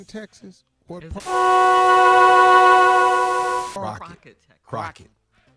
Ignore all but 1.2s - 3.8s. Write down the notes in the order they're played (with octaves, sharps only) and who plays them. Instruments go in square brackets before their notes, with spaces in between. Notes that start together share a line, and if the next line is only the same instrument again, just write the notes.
[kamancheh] F#4 B4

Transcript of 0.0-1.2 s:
Texas? What It's in